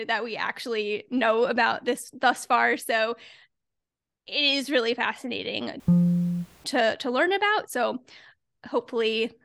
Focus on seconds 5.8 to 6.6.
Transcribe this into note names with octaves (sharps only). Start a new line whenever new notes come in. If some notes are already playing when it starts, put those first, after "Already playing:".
F3